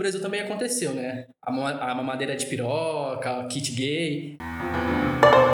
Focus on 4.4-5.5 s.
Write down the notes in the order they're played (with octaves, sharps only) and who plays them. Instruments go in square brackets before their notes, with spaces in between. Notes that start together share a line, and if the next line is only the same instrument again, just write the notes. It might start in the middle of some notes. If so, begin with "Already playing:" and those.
Already playing: [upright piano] E2 E3
F2 F3
E2 E3
D2 D3
C3
[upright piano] B2 [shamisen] D5
[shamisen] C5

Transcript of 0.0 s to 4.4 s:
Brasil também aconteceu, né? A mamadeira de piroca, kit gay,